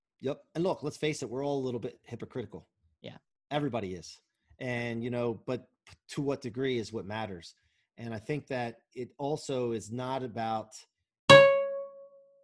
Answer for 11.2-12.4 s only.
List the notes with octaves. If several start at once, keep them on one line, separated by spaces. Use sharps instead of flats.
C#5